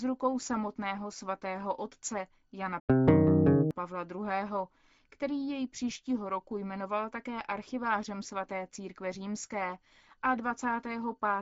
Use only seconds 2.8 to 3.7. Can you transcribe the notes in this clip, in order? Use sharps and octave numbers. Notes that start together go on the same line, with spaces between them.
C3
F#2 D#3
F#2
C#3